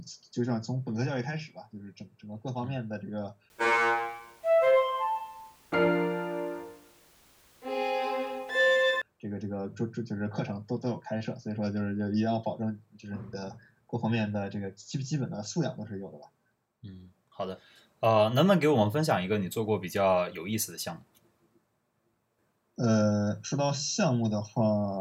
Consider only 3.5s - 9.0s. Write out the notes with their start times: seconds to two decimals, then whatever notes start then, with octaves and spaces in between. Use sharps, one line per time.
3.60 A#2
4.44 E5
4.62 C5
4.75 C6
4.99 A5
5.72 F3 D4 F4 A#4 F6 C7
7.63 C4 G#4
8.50 C5 A6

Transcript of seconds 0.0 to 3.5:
就像从本科教育开始吧，就是整整个各方面的这个